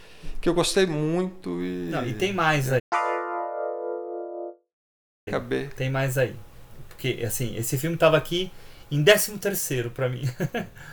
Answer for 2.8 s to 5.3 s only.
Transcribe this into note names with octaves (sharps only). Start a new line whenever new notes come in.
F4 A4 B4 D5 D#5 F5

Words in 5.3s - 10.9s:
Acabei. Tem mais aí. Porque, assim, esse filme tava aqui em 13 terceiro pra mim.